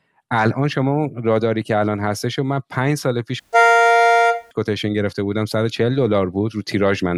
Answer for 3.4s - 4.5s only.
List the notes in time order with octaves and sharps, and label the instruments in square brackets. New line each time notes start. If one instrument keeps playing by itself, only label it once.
[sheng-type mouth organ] A#4 F5